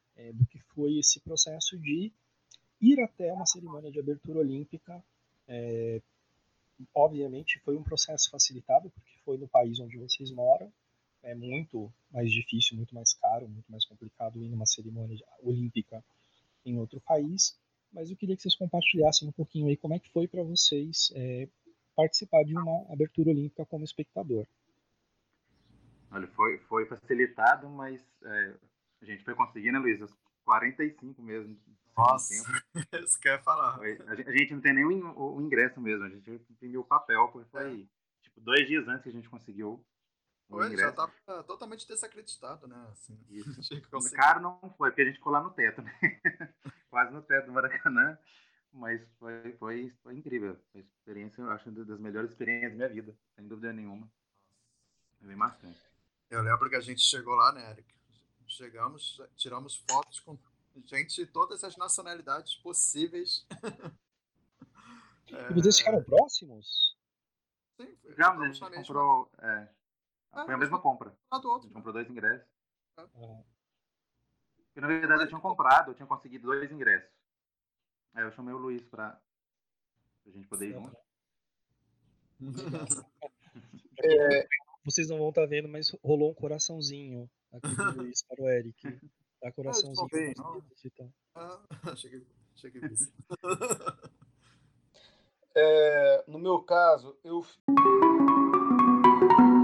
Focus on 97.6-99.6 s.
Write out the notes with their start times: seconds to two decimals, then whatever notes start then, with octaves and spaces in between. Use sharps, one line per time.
97.68 C#4
97.77 C#6
97.85 G4
98.02 E4 B5
98.20 C#4
98.28 C#6
98.37 C#4
98.53 F#4 D6
98.71 B3
98.79 C#6
98.88 B3
99.04 F#4 B5
99.22 F#4
99.30 A#5
99.38 B3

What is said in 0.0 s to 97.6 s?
é, do que foi esse processo de ir até uma cerimônia de abertura olímpica. É, obviamente foi um processo facilitado, porque foi no país onde vocês moram, é muito mais difícil, muito mais caro, muito mais complicado ir numa cerimônia olímpica em outro país, mas eu queria que vocês compartilhassem um pouquinho aí como é que foi para vocês é, participar de uma abertura olímpica como espectador. Olha, foi, foi facilitado, mas é, a gente foi conseguir, né, Luiz? Os 45 mesmo. Nossa, isso quer falar. Foi, a, gente, a, gente, não tem nem o, o, ingresso mesmo, a gente imprimiu o papel, porque foi é. tipo dois dias antes que a gente conseguiu. O já estava totalmente desacreditado, né? Assim, Isso. Caro não foi, porque a gente ficou lá no teto, né? Quase no teto do Maracanã. Mas foi, foi, foi incrível. A experiência, eu acho, das melhores experiências da minha vida, sem dúvida nenhuma. Foi bem marcante. Eu lembro que a gente chegou lá, né, Eric? Chegamos, tiramos fotos com gente de todas as nacionalidades possíveis. E vocês ficaram próximos? Sim, foi, Digamos, a gente comprou. É, Ah, foi a mesma compra. do A outro. gente comprou dois ingressos. Porque na verdade eu tinha comprado, eu tinha conseguido dois ingressos. Aí eu chamei o Luiz pra, pra gente poder ir junto. Vocês não vão estar vendo, mas rolou um coraçãozinho aqui do Luiz para o Eric. Dá coraçãozinho. Ah, eles nos não dedos e tal. Ah, achei que, achei que. É, no meu caso, eu